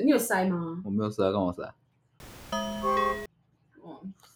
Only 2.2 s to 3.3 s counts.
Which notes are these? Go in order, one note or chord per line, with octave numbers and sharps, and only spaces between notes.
G#3 E5 D#6
G4 C5 C#6
G#4